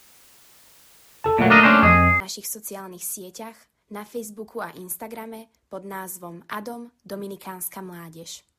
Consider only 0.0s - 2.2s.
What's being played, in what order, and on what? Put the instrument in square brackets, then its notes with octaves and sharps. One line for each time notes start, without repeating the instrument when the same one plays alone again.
[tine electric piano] A4 A5
[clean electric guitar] A#2 F#3 [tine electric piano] A3 A#3
[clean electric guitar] D4 A#4 D#5
C#4 D4 C5
[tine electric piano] F2 C4 D#5 [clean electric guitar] G#4